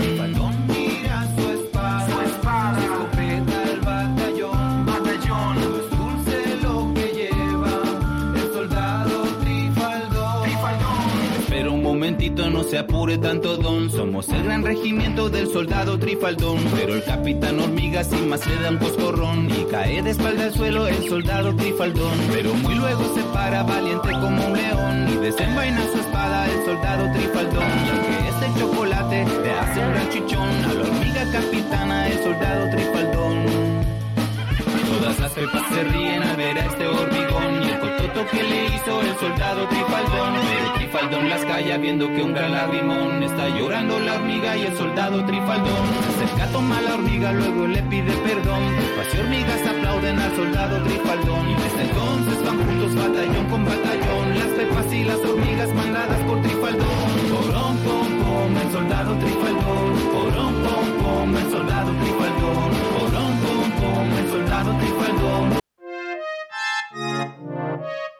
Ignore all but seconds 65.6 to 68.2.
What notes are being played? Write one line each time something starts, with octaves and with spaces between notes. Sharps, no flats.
F4 C5
D#5
G#5 A5 C6 E6 G6 A6
C#3 A3 F4 G#4 D#6 A#6
C3 D#3 F3 D4
C#5 D#5